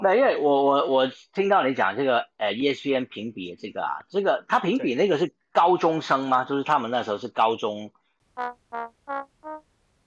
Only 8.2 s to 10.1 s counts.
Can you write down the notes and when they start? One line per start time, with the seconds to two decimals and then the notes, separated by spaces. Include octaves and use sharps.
8.37 B3
8.73 A#3
9.08 C#4
9.44 D#4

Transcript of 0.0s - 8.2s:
没，因为我我我听到你讲这个呃 ESPN 评比的这个啊，这个他评比那个是高中生吗？就是他们那时候是高中